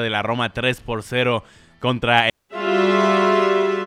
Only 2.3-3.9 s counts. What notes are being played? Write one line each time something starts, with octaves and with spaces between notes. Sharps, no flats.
G3 F4 F#4 G#4 E5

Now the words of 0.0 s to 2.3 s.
de la Roma 3 por 0 contra